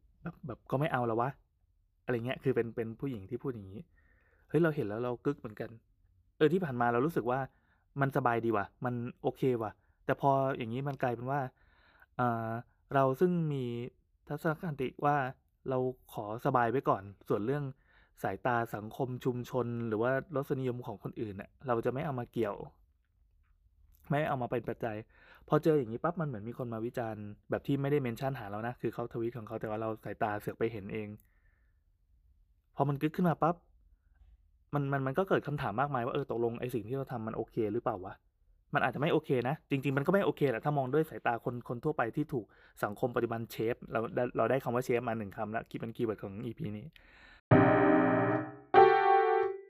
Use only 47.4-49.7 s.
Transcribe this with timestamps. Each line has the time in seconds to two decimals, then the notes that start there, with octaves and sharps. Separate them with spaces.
47.51 A#1 C3 D#4
48.74 F#4 G4 A4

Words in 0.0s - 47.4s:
แบบแบบก็ไม่เอาแล้ววะอะไรเงี้ยคือเป็นเป็นผู้หญิงที่พูดอย่างนี้เฮ้ยเราเห็นแล้วเรากึกเหมือนกันเออที่ผ่านมาเรารู้สึกว่ามันสบายดีว่ะ มันโอเคว่ะแต่พออย่างนี้มันกลายเป็นว่าเออเราซึ่งมีทัศนคติว่าเราขอสบายไว้ก่อน ส่วนเรื่องสายตาสังคมชุมชน หรือว่ารสนิยมของคนอื่นเนี่ยเราจะไม่เอามาเกี่ยวไม่เอามาเป็นปัจจัย พอเจออย่างนี้ปั๊บมันเหมือนมีคนมาวิจารณ์แบบที่ไม่ได้ mention หาเรานะคือเขาทวิตของเขาแต่ว่าเราสายตาเสือกไปเห็นเอง พอมันกึกขึ้นมาปั๊บมันมันมันก็เกิดคำถามมากมายว่าเออตกลงไอ้สิ่งที่เราทำมันโอเคหรือเปล่าวะมันอาจจะไม่โอเคนะ จริง ๆ มันก็ไม่โอเคแหละถ้ามองด้วยสายตาคนคนทั่วไปที่ถูก สังคมปัจจุบัน shape เรา เราได้คำว่า shape มาหนึ่งคำแล้วคีเป็น keyword ของ EP นี้